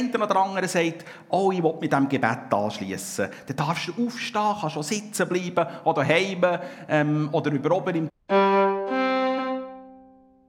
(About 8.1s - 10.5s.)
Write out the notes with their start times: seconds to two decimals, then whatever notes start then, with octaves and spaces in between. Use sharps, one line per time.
8.30 G3
8.89 C4